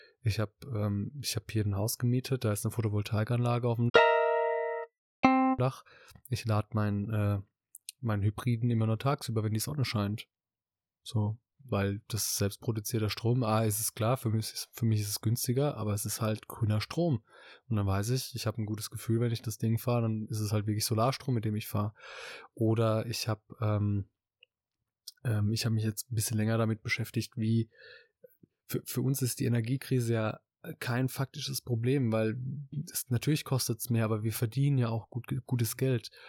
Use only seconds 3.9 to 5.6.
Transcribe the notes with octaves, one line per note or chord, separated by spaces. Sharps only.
A#4 D#5 E5 A5 A#5
C4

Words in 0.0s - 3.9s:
ich habe ähm, ich habe hier ein Haus gemietet, da ist eine Photovoltaikanlage auf dem